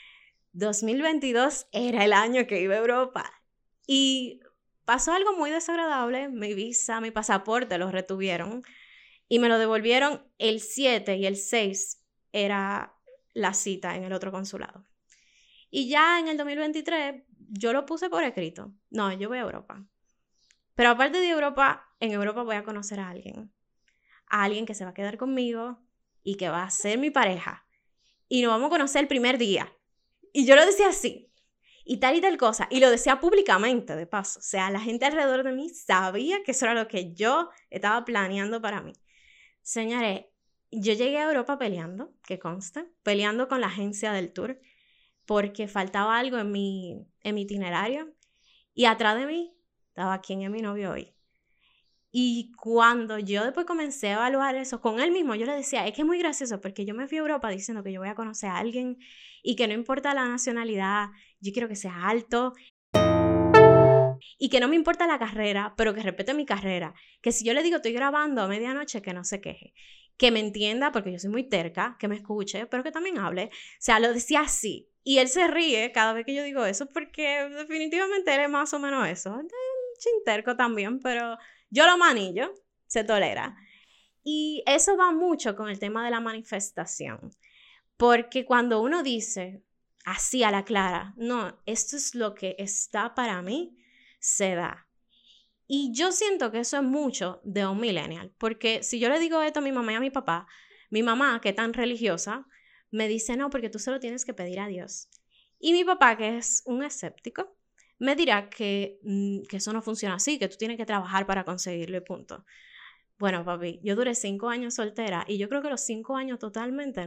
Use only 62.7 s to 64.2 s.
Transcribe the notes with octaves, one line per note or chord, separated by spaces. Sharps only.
F2 A2 D#5
C3 A4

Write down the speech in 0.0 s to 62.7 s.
2022 era el año que iba a Europa y pasó algo muy desagradable. Mi visa, mi pasaporte los retuvieron y me lo devolvieron el 7 y el 6 era la cita en el otro consulado. Y ya en el 2023 yo lo puse por escrito. No, yo voy a Europa. Pero aparte de Europa, en Europa voy a conocer a alguien alguien que se va a quedar conmigo y que va a ser mi pareja. Y nos vamos a conocer el primer día. Y yo lo decía así. Y tal y tal cosa. Y lo decía públicamente, de paso. O sea, la gente alrededor de mí sabía que eso era lo que yo estaba planeando para mí. Señores, yo llegué a Europa peleando, que consta, peleando con la agencia del tour, porque faltaba algo en mi, en mi itinerario. Y atrás de mí estaba quien es mi novio hoy. Y cuando yo después comencé a evaluar eso con él mismo, yo le decía, es que es muy gracioso porque yo me fui a Europa diciendo que yo voy a conocer a alguien y que no importa la nacionalidad, yo quiero que sea alto